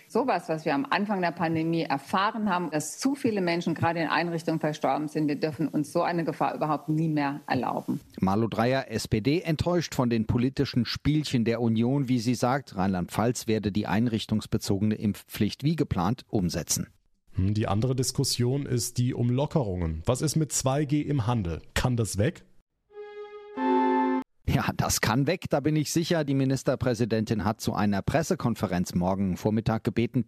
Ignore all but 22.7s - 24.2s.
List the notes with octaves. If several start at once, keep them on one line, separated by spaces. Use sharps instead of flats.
G#4
C4 F#4 G#4 A5